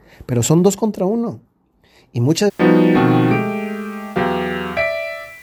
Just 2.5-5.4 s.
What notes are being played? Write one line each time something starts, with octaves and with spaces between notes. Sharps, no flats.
F3 G3 B3 D#4 F#4
B2 D#3 F3 C4 F#4
G#3 A3 G4 D7
E2 F#3 G4 F5
D5 E5 B6 D7